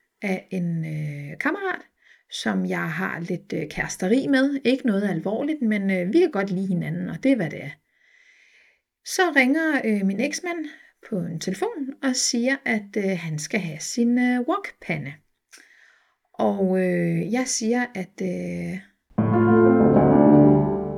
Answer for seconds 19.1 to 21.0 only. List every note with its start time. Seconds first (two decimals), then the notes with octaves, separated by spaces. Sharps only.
19.18 A2
19.33 F4
19.49 A3
19.65 C4
19.80 D2
19.96 D2
20.12 D4
20.27 D3
20.43 G3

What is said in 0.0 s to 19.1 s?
af en øh, kammerat, som jeg har lidt øh, kæresteri med. Ikke noget alvorligt, men øh, vi kan godt lide hinanden, og det er, hvad det er. Så ringer øh, min eksmand på en telefon og siger, at øh, han skal have sin øh, wokpande. Og øh, jeg siger, at øh,